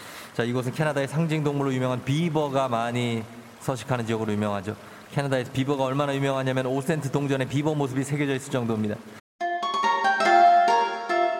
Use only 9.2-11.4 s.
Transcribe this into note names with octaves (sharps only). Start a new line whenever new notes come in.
F4
C#6
C#6
A#4 C#5 A#5
G5
E5
F4 F5
A#4 C#5
F4 E5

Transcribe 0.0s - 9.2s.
자, 이곳은 캐나다의 상징 동물로 유명한 비버가 많이 서식하는 지역으로 유명하죠. 캐나다에서 비버가 얼마나 유명하냐면 5센트 동전에 비버 모습이 새겨져 있을 정도입니다.